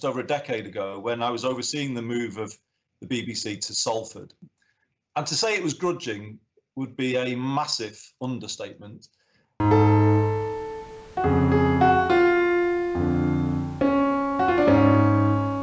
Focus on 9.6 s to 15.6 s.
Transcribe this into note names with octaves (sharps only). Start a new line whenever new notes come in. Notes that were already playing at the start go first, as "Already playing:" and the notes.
Already playing: G#2
A4
F#4
F2 C#3 G#4
G#4
F#4
F4
F2 D3
C#4
F#4
F4
D4
G#2 C#4